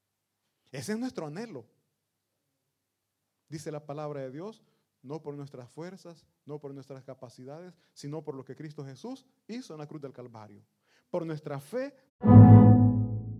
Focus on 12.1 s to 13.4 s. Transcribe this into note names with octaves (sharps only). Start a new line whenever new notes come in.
A1 G#2 B3